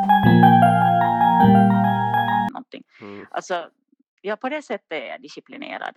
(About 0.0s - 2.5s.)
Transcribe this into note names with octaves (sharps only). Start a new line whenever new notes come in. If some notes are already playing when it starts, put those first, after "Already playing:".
Already playing: G3 G5
G#5
A#2 F3 A#3 G#5
G5
F5
G#5
A#5
G#5
A#2 G3 A#3 G5
F5
A#5
G#5
G#5
A#5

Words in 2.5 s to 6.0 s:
Någonting. Mm. Alltså, ja, på det sättet är jag disciplinerad.